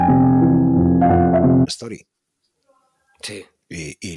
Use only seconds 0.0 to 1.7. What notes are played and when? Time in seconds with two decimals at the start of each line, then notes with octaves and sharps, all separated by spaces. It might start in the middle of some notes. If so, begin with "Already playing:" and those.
Already playing: F2 G5 G#5
0.08 C3
0.41 E3
0.76 F2
1.01 F5
1.09 F2 F#5
1.33 E5
1.43 C3